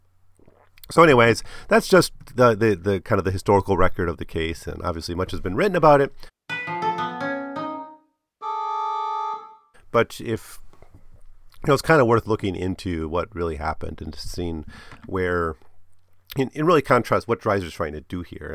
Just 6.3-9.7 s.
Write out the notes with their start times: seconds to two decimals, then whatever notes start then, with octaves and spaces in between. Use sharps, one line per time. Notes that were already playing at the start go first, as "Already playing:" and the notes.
6.49 B4
6.67 F3
6.82 A4
6.98 B3
7.20 C#4
7.56 D#4
8.42 G#4 A4 D6